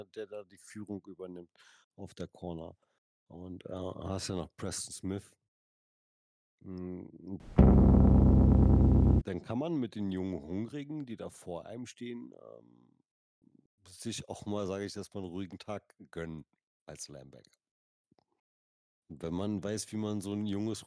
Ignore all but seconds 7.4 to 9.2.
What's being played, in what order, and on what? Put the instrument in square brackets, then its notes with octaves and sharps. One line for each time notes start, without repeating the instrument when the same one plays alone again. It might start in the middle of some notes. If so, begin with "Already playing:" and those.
[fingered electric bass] F#1 C2